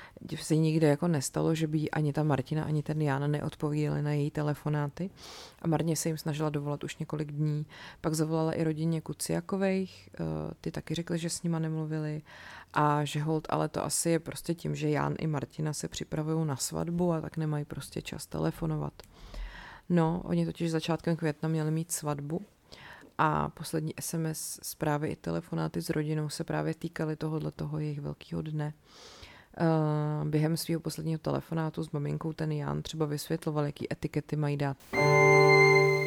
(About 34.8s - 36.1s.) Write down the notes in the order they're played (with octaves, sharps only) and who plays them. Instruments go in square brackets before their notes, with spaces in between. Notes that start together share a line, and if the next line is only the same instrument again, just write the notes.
[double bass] D3 [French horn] G4 [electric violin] C7